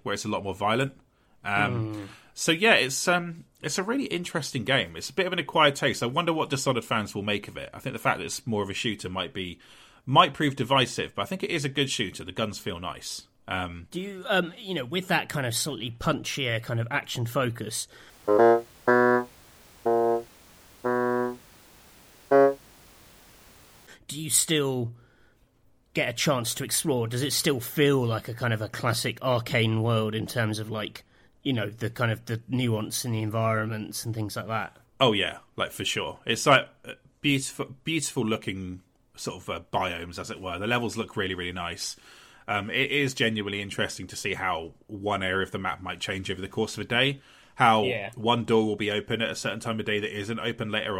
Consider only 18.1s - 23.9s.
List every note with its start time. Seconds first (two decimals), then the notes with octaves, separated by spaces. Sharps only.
18.28 G#2
18.39 A#2
18.87 B2
19.85 A#2
20.85 B2
22.31 C#3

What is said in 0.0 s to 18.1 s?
where it's a lot more violent. Um, mm. So yeah, it's um, it's a really interesting game. It's a bit of an acquired taste. I wonder what Dishonored fans will make of it. I think the fact that it's more of a shooter might be might prove divisive, but I think it is a good shooter. The guns feel nice. Um, do you, um, you know, with that kind of slightly punchier kind of action focus,